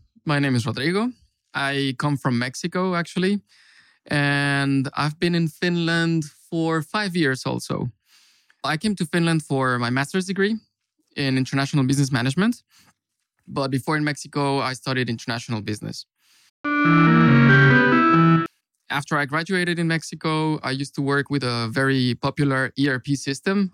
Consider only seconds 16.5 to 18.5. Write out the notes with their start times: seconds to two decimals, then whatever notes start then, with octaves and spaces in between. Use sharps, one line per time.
16.65 D4
16.85 E3
17.07 A#3
17.27 C#3
17.49 G4
17.70 B3
17.92 E4
18.13 E3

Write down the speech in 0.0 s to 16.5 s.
my name is Rodrigo. I come from Mexico, actually. And I've been in Finland for five years also. I came to Finland for my master's degree in international business management. But before in Mexico, I studied international business.